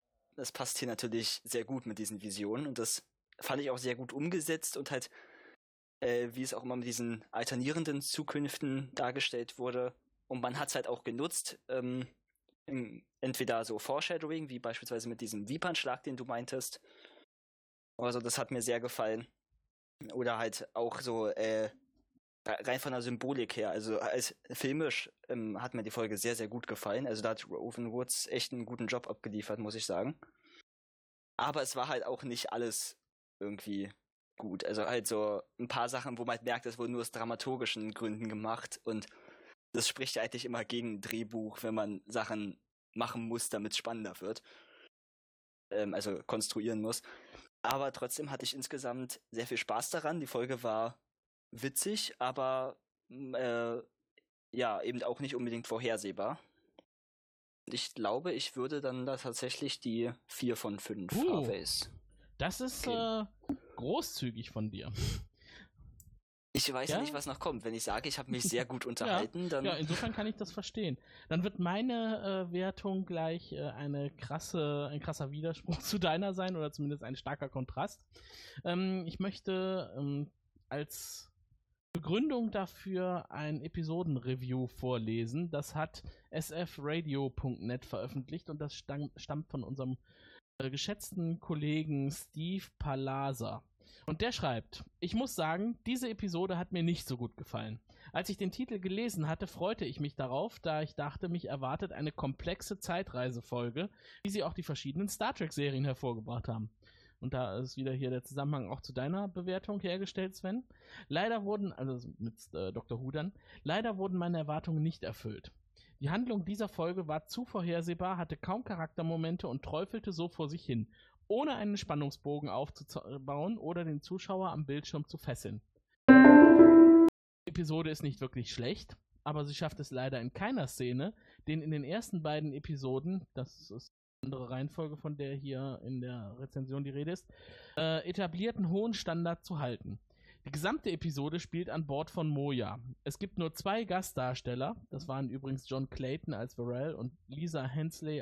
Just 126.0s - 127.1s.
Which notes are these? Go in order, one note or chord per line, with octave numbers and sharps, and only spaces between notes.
C4
D4
E4
E4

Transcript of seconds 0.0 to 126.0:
das passt hier natürlich sehr gut mit diesen Visionen. Und das fand ich auch sehr gut umgesetzt und halt, äh, wie es auch immer mit diesen alternierenden Zukünften dargestellt wurde. Und man hat es halt auch genutzt. Ähm, im- entweder so Foreshadowing, wie beispielsweise mit diesem Wiepernschlag, den du meintest. Also das hat mir sehr gefallen. Oder halt auch so äh, rein von der Symbolik her. Also als filmisch ähm, hat mir die Folge sehr, sehr gut gefallen. Also da hat Roven Woods echt einen guten Job abgeliefert, muss ich sagen. Aber es war halt auch nicht alles irgendwie gut. Also halt so ein paar Sachen, wo man halt merkt, es wurde nur aus dramaturgischen Gründen gemacht und das spricht ja eigentlich immer gegen ein Drehbuch, wenn man Sachen machen muss, damit es spannender wird. Ähm, also konstruieren muss. Aber trotzdem hatte ich insgesamt sehr viel Spaß daran. Die Folge war witzig, aber mm, äh, ja, eben auch nicht unbedingt vorhersehbar. Ich glaube, ich würde dann da tatsächlich die 4 von 5 Uh. Harveys. Das ist äh, großzügig von dir. Ich weiß Ja? nicht, was noch kommt. Wenn ich sage, ich habe mich sehr gut unterhalten, dann Ja, insofern kann ich das verstehen. Dann wird meine äh, Wertung gleich äh, eine krasse, ein krasser Widerspruch zu deiner sein oder zumindest ein starker Kontrast. Ähm, ich möchte ähm, als Begründung dafür ein Episodenreview vorlesen. Das hat sfradio.net veröffentlicht und das stamm, stammt von unserem äh, geschätzten Kollegen Steve Palasa. Und der schreibt, ich muss sagen, diese Episode hat mir nicht so gut gefallen. Als ich den Titel gelesen hatte, freute ich mich darauf, da ich dachte, mich erwartet eine komplexe Zeitreisefolge, wie sie auch die verschiedenen Star Trek-Serien hervorgebracht haben. Und da ist wieder hier der Zusammenhang auch zu deiner Bewertung hergestellt, Sven. Leider wurden, also mit äh, Dr. Dann, leider wurden meine Erwartungen nicht erfüllt. Die Handlung dieser Folge war zu vorhersehbar, hatte kaum Charaktermomente und träufelte so vor sich hin, ohne einen Spannungsbogen aufzubauen oder den Zuschauer am Bildschirm zu fesseln.